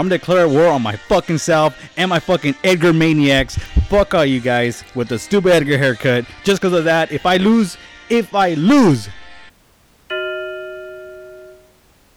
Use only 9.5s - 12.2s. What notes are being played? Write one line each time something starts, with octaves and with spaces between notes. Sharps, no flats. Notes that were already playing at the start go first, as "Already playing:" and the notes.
F#4 D#5 F6 A6 D#7 F#7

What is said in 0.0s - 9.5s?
I'm gonna declare war on my fucking self and my fucking Edgar maniacs. Fuck all you guys with the stupid Edgar haircut. Just because of that, if I lose, if I lose,